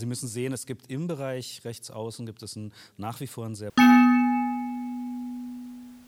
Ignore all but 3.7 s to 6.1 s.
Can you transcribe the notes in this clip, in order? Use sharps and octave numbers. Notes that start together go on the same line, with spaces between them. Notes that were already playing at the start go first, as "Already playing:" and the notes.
B3 G#5 C#7 E7